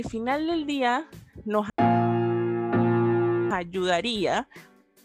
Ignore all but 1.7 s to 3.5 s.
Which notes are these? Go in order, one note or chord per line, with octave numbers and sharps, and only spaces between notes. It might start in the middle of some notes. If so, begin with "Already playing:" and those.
A#2 F3 F5 G#5
A#2 F3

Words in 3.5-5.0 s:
ayudaría